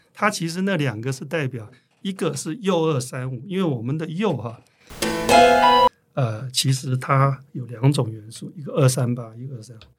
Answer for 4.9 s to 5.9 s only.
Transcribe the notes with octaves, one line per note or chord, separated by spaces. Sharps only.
E3 A3
B3 B4 C5 E5 F5 G#5
B5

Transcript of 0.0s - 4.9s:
它其实那两个是代表一个是铀二三五，因为我们的铀哈。